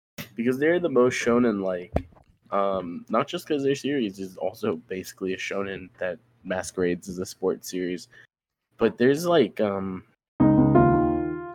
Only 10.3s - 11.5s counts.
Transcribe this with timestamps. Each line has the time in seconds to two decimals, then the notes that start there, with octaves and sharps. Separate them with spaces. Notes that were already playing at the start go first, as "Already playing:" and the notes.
10.40 C#2 D#4
10.57 C#2
10.75 D#2 F4
10.93 D#3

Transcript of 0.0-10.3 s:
because they're the most shonen like. Um, not just because their series is also basically a shonen that masquerades as a sports series, but there's like um